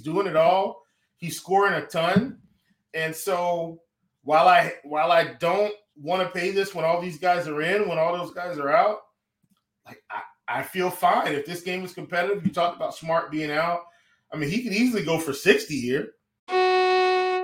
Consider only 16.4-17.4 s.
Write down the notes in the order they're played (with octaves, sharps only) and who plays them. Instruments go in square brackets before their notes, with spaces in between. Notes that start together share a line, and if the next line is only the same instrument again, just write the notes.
[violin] F#4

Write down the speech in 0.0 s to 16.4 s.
doing it all. He's scoring a ton. And so while I while I don't want to pay this when all these guys are in, when all those guys are out, like I, I feel fine. If this game is competitive, you talked about Smart being out. I mean, he could easily go for 60 here,